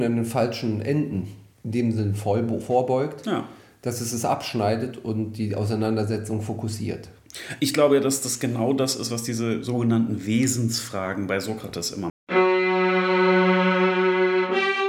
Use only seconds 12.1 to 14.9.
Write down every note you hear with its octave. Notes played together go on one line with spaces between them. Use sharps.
F#3
G4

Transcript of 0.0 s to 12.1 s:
an den falschen Enden in dem Sinne vorbeugt, ja. dass es es abschneidet und die Auseinandersetzung fokussiert. Ich glaube, dass das genau das ist, was diese sogenannten Wesensfragen bei Sokrates immer